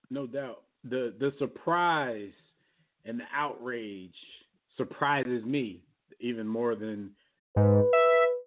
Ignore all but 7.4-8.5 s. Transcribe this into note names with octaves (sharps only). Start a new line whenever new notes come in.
G#2 B4
E5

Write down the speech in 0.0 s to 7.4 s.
No doubt. The the surprise and the outrage surprises me even more than